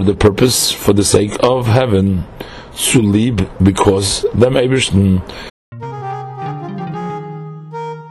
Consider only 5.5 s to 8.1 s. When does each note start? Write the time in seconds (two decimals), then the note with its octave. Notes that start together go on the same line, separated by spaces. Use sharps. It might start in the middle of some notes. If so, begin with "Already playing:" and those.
5.72 A#2
5.82 C3 A#4
5.92 G#4
6.02 G4
6.10 G#4
6.37 G4
6.42 D#3
6.46 D3 G#4
6.61 F4
6.68 G3
6.78 F3 G4
6.87 D#3
6.93 F3 G#4
7.10 D#3
7.73 A#4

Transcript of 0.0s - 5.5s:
the purpose, for the sake of heaven, sulib, because them Ebershten,